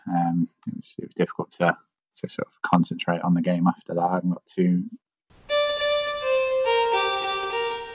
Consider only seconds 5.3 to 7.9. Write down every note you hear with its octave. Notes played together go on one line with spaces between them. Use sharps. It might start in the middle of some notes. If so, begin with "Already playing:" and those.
D5
D5
C5
A#4
G4
G4
A#4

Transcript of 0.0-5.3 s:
Um, it was it was difficult to to sort of concentrate on the game after that. I haven't got too